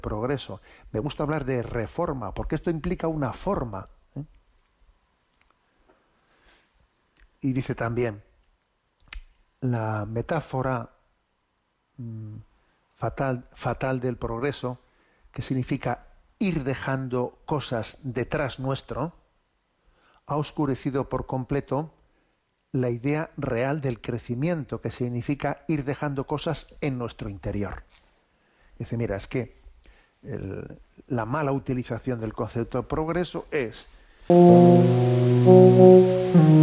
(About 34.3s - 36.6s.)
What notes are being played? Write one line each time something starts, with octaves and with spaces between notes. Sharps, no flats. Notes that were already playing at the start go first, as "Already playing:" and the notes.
Already playing: F3
A#2
B2
F#3
F#3
F3
D#3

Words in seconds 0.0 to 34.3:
progreso, me gusta hablar de reforma, porque esto implica una forma. ¿eh? Y dice también, la metáfora mm, fatal, fatal del progreso, que significa ir dejando cosas detrás nuestro, ha oscurecido por completo la idea real del crecimiento, que significa ir dejando cosas en nuestro interior. Dice, mira, es que la mala utilización del concepto de progreso es